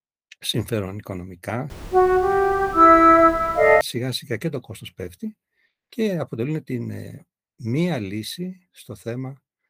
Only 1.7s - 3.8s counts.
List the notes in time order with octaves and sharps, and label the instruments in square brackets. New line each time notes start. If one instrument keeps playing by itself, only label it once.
[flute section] F#4
G4
E4 E5 E6
A4 D5 D#5 F5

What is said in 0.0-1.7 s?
συμφέρον οικονομικά.